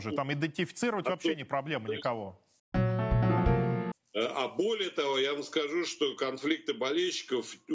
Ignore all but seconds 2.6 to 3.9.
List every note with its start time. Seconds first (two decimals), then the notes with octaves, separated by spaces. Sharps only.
2.74 A#2 F#3
2.99 A3
3.11 A#2
3.23 F#3
3.30 F3
3.38 F#3
3.46 C3 A#3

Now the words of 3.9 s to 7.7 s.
Э, а более того, я вам скажу, что конфликты болельщиков